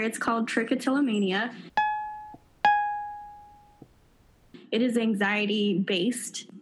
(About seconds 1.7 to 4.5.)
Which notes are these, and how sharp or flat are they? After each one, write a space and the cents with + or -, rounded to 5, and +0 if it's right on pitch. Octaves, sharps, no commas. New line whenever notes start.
G#5 +35
G#5 -5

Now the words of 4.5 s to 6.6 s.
It is anxiety based.